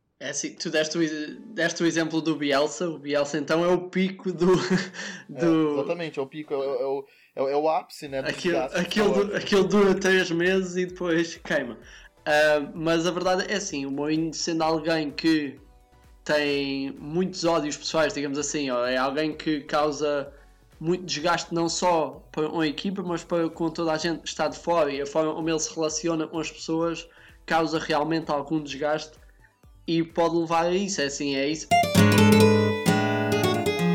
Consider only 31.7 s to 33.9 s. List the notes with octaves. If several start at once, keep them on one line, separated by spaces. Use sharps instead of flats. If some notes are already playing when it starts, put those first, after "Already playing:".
F5
D5
G#2 G#3 D4 C#5
B4
A4
A4
B4
A2 G#3 D4
G#4
F#4
F4
G#4
F3